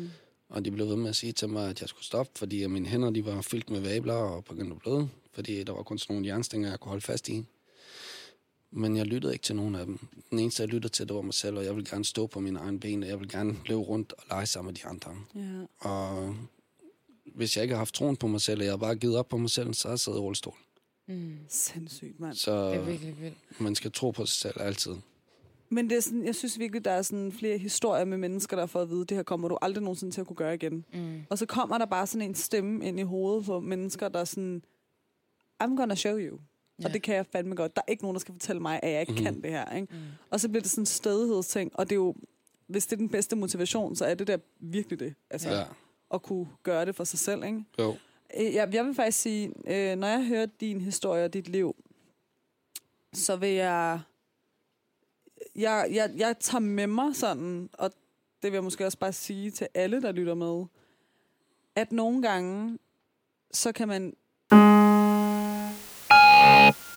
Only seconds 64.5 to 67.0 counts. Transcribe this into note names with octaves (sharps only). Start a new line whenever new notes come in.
G#3
C#2 G#5 F6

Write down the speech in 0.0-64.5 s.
Mm. Og de blev ved med at sige til mig, at jeg skulle stoppe, fordi mine hænder de var fyldt med vabler og begyndte at bløde, fordi der var kun sådan nogle jernstænger, jeg kunne holde fast i. Men jeg lyttede ikke til nogen af dem. Den eneste, jeg lyttede til, det var mig selv, og jeg ville gerne stå på mine egne ben, og jeg ville gerne løbe rundt og lege sammen med de andre. Ja. Og hvis jeg ikke har haft troen på mig selv, og jeg har bare givet op på mig selv, så har jeg siddet i rullestol. Mm. Sindssygt, mand. Så Det er virkelig vildt. man skal tro på sig selv altid. Men det er sådan, jeg synes virkelig, der er sådan flere historier med mennesker, der har fået at vide, det her kommer du aldrig nogensinde til at kunne gøre igen. Mm. Og så kommer der bare sådan en stemme ind i hovedet på mennesker, der er sådan, I'm gonna show you. Ja. Og det kan jeg fandme godt. Der er ikke nogen, der skal fortælle mig, at jeg ikke mm-hmm. kan det her. Ikke? Mm. Og så bliver det sådan en stedighedsting, og det er jo, hvis det er den bedste motivation, så er det der virkelig det. Altså, Ja. At kunne gøre det for sig selv. Ikke? Jo. Øh, Jeg, jeg vil faktisk sige, øh, når jeg hører din historie og dit liv, så vil jeg, jeg, jeg, jeg tager med mig sådan, og det vil jeg måske også bare sige til alle, der lytter med, at nogle gange, så kan man